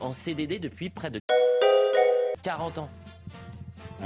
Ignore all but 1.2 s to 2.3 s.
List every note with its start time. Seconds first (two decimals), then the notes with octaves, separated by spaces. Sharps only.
1.29 B4 D#5 F#5
1.61 G#4 C5 E5 G5
1.93 B4 D#5 F#5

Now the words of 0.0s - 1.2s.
en CDD depuis près de